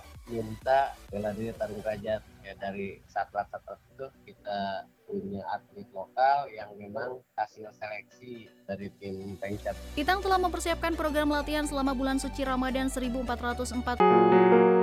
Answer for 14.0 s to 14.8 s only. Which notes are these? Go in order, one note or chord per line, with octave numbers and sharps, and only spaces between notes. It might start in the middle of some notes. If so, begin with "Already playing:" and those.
Already playing: F#3 G#4
A#2
F#3
A#3